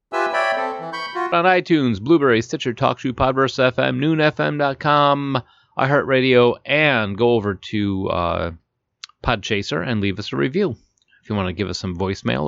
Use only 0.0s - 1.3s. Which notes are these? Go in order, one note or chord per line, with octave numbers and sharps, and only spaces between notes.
F4 G4 B4 E5 G#5 E6
C#5 D5 E5 G5 B5
C4 A4
E3
B5 C#6 G6
F4 F#4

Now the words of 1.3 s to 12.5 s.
on iTunes, Blubrry, Stitcher, TalkShoe, Podverse FM, NoonFM.com, iHeartRadio, and go over to uh, Podchaser and leave us a review. If you want to give us some voicemail